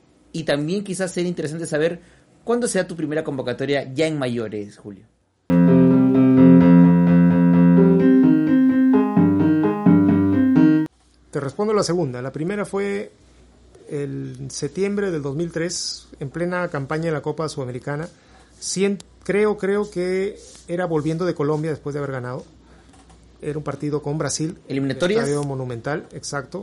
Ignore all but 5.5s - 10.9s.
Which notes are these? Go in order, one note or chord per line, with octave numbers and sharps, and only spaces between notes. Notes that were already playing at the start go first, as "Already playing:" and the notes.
Already playing: F2
C3
G3
C3
F2
F2
F2
F2
F2
F2
G3
C4
D#3
C4
C4
G#3
G2
D#3
G#3
G2
G2
C4
D#3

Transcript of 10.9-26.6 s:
Te respondo la segunda. La primera fue el septiembre del 2003, en plena campaña de la Copa Sudamericana. creo, creo que era volviendo de Colombia después de haber ganado. Era un partido con Brasil. ¿Eliminatorias? Estadio monumental, exacto.